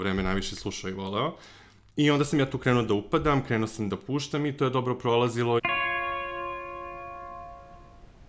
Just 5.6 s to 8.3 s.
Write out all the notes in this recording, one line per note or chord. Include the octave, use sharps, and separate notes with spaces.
F4 C#5